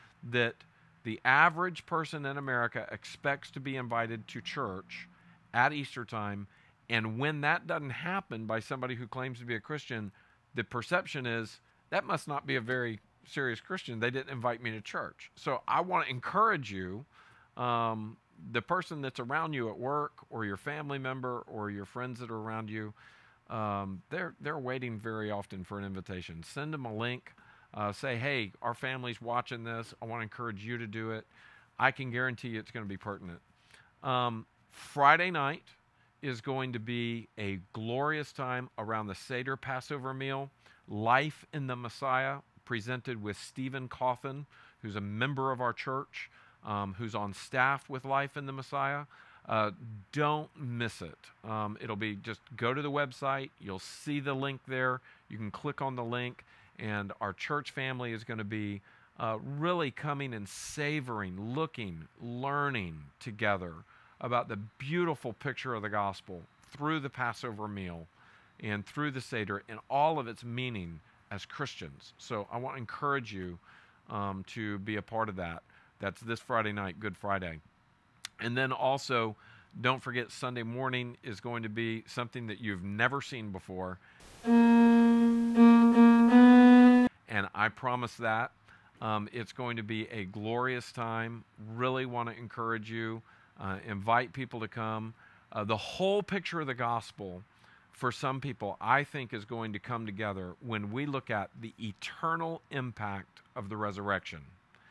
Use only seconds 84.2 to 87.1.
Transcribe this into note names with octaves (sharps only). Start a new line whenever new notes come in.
A#3
A#3
A#3
B3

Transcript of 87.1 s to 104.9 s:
And I promise that. Um, it's going to be a glorious time. Really want to encourage you, uh, invite people to come. Uh, the whole picture of the gospel for some people, I think, is going to come together when we look at the eternal impact of the resurrection.